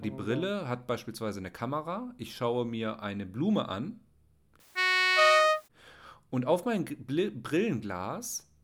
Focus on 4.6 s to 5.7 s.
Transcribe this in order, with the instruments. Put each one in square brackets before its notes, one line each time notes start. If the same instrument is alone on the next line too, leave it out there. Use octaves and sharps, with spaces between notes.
[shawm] F#4
[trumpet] D#5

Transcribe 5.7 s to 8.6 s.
und auf mein Brillenglas